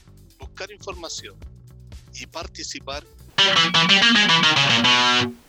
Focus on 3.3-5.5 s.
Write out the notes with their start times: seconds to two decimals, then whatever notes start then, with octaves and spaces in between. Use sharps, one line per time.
3.39 G3
3.56 E3
3.75 E3
3.89 G3
4.02 A#3
4.15 G#3
4.29 E3
4.43 D#3
4.57 C#3
4.70 A#2
4.84 B2